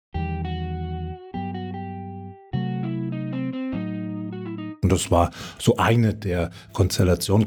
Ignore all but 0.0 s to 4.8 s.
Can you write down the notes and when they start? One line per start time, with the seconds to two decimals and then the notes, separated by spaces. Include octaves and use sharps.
0.14 E2 D#3 G3 G4
0.45 F#4
1.34 G2 F#3 B3 G4
1.54 F#4
1.74 G4
2.53 C3 F#3 A3 F#4
2.83 E4
3.12 D#4
3.33 C4
3.53 C4
3.72 A2 F#3 A3 D#4
4.33 F#4
4.46 E4
4.58 D#4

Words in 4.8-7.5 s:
Und das war so eine der Konstellationen.